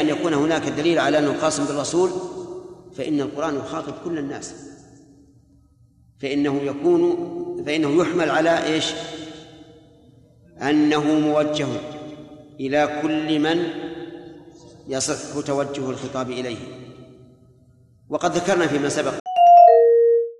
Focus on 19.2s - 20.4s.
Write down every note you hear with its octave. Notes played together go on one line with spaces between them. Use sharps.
F#5
F5
F5
E5
A#4